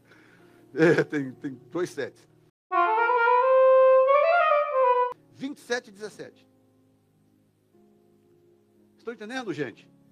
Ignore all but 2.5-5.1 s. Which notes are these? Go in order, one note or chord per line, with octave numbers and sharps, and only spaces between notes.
F#4
F4
A4
A#4
B4
A#4
B4
C5
C#5
D5
E5
F5
D#5
D5
C5
B4
B4